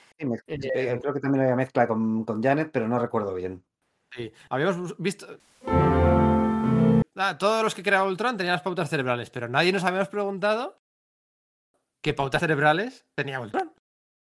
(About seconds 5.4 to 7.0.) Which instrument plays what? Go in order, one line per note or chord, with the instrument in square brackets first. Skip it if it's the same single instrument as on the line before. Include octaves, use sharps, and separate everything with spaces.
[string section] E2 D3 F3 C4 [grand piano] A4
[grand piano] G4
F4
A3
[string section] C2 C3 E3 [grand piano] A3
[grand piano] A#3